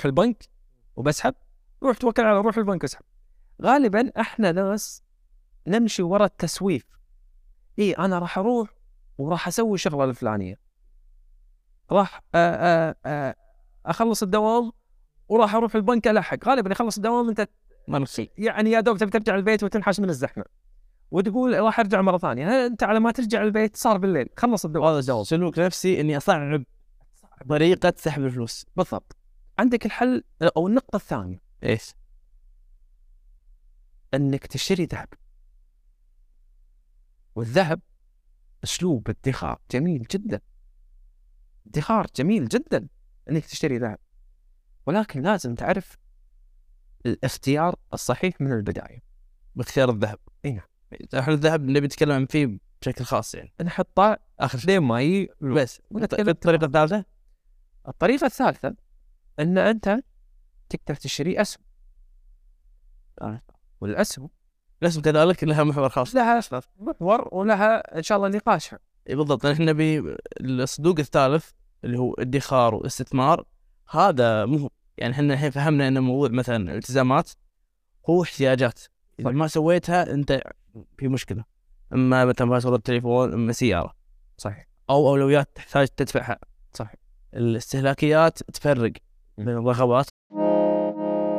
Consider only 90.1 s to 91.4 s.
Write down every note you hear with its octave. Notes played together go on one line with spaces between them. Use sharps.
F3 G#3 D#4
F3 G#3 D#4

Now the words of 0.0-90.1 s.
البنك وبسحب؟ روح توكل على روح البنك واسحب. غالبا إحنا ناس نمشي ورا التسويف. إي أنا راح أروح وراح أسوي الشغله الفلانية. راح أخلص الدوام وراح أروح البنك الحق غالبا يخلص الدوام أنت ما يعني يا دوب تبي ترجع البيت وتنحش من الزحمة. وتقول راح أرجع مرة ثانية. أنت على ما ترجع البيت صار بالليل. خلص الدوام. هذا الجواب سلوك نفسي إني اصعب طريقة سحب الفلوس. بالضبط. عندك الحل أو النقطة الثانية. إيش؟ إنك تشتري ذهب. والذهب أسلوب ادخار جميل جدا. ادخار جميل جدا إنك تشتري ذهب. ولكن لازم تعرف الاختيار الصحيح من البداية. باختيار الذهب. اي نعم إحنا الذهب نبي نتكلم فيه بشكل خاص يعني. نحطه آخر شيء. يجي بس. ونتكلم الطريقة الثالثة؟ الطريقة الثالثة إن أنت تقدر تشتري أسهم. آه. والأسهم لازم كذلك لها محور خاص. لها محور ولها إن شاء الله نقاشها إي بالضبط. نحن نبي الصندوق الثالث اللي هو ادخار واستثمار. هذا مهم يعني إحنا الحين فهمنا ان موضوع مثلا الالتزامات هو احتياجات. إذا صح. ما سويتها أنت في مشكلة. إما مثلا باسورد التليفون إما سيارة. صحيح. أو أولويات تحتاج تدفعها. صحيح. الاستهلاكيات تفرق بين الرغبات